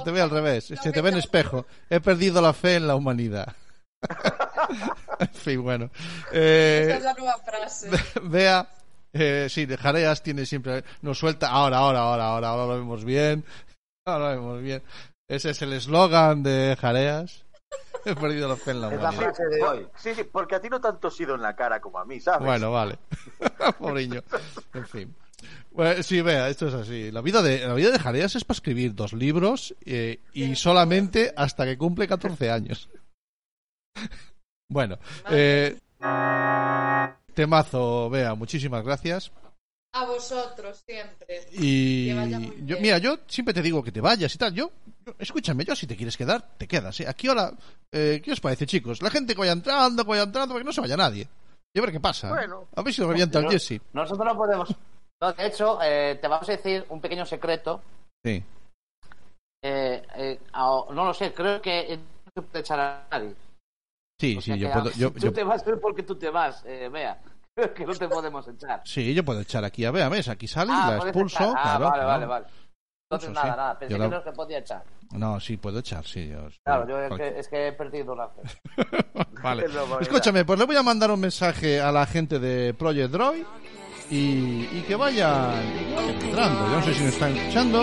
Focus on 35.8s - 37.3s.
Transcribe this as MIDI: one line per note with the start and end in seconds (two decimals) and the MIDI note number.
36.02 37.04 48
36.02 37.04 61
36.02 37.04 66
36.02 37.04 75
36.02 37.04 80
36.02 37.04 94